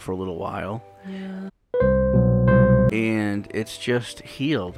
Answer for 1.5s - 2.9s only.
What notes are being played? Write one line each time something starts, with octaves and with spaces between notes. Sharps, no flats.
B4
C2 C5
B2 F#3
C2 C5